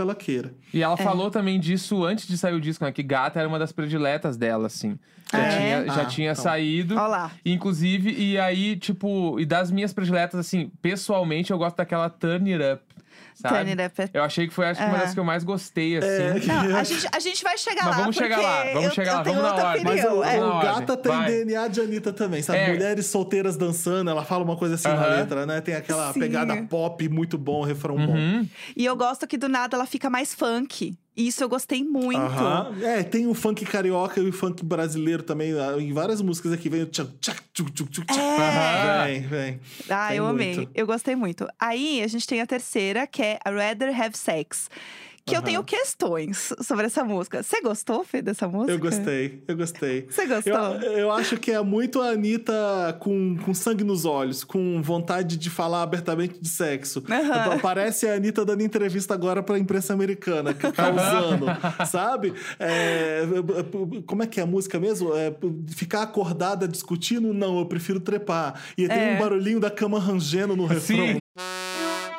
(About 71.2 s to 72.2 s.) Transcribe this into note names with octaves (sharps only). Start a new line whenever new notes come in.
F#3
E4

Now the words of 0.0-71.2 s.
ela queira. E É. ela falou também disso antes de sair o disco, né? Que Gata era uma das prediletas dela, assim. Já Ah, tinha, é? já Ah, tinha então. saído. Ó lá. Inclusive, e aí, tipo, e das minhas prediletas, assim, pessoalmente, eu gosto daquela Turn It Up. Sabe? Turn It Up é- Eu achei que foi, acho que uma das que eu mais gostei, assim. É. Não, a gente, a gente vai chegar Mas lá. vamos chegar lá, vamos eu, chegar eu lá, vamos na ordem. Mas o, é. O Gata tem vai. DNA de Anitta também, sabe? É. Mulheres solteiras dançando, ela fala uma coisa assim na letra, né? Tem aquela Sim. pegada pop muito bom, refrão bom. Uhum. E eu gosto que do nada ela fica mais funk. Isso eu gostei muito. Aham. É, tem o funk carioca e o funk brasileiro também. ah, Em várias músicas aqui vem o tchac, tchac, tchuc, tchuc, tchuc. Aham. Vem, vem. Ah, Tem eu amei. muito. Eu gostei muito. Aí a gente tem a terceira, que é a Rather Have Sex. Que eu Aham. tenho questões sobre essa música. Você gostou, Fê, dessa música? Eu gostei, eu gostei. Você gostou? Eu, eu acho que é muito a Anitta com, com sangue nos olhos, com vontade de falar abertamente de sexo. Aham. Parece a Anitta dando entrevista agora pra imprensa americana, que tá usando, sabe? É, como é que é a música mesmo? É, ficar acordada discutindo? Não, eu prefiro trepar. E tem É. um barulhinho da cama rangendo no refrão, Sim.